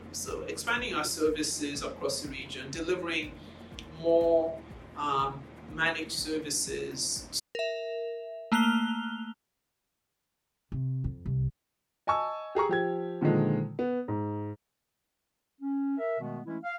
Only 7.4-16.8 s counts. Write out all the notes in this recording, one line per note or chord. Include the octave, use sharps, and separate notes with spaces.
A#4 E5
A3 A#3 F6 F#6 F7 G7
C3
F2
C2
D#5 G#5 A5 C#6 E6
G4 G#4 A#5 C#6
F3 G4 G#6
A#2 D3 D#3 F3 G#3
B3
G#2
C#4
A#4 E5
B2 D#3 G#3 A3 B3
E3 G#3 A3 C#4 E4
F5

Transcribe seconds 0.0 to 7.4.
so expanding our services across the region, delivering more um, managed services